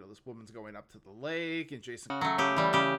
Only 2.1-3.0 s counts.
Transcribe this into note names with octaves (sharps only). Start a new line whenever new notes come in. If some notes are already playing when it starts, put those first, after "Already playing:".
Already playing: C#3 F#4
F#3 A3
C#3 G4
E3 G3
C#3 G4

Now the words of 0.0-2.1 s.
know, this woman's going up to the lake and Jason